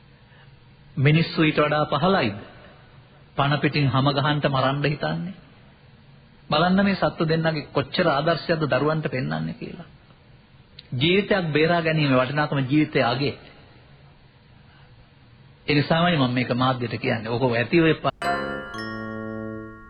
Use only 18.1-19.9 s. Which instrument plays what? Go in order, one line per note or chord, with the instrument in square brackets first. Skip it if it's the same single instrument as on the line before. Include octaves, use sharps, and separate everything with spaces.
[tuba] C#2 [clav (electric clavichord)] G3 A3 [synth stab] C5 F5 [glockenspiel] F6 G#6 F#7
[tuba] A2 [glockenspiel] C#6 A#6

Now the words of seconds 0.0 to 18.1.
මිනිස්සු ඊට වඩා පහළයිද? පණ පිටින් හැම ගහන්න මරන්න හිතන්නේ. බලන්න මේ සත්තු දෙන්නගේ කොච්චර ආදර්ශයක්ද දරුවන්ට පෙන්වන්නේ කියලා. ජීවිතයක් බේරා ගැනීම වටිනාකම ජීවිතයේ අගේ. ඒ නිසාමයි මම මේක මාධ්‍යයට කියන්නේ. ඕක ඇති ඔය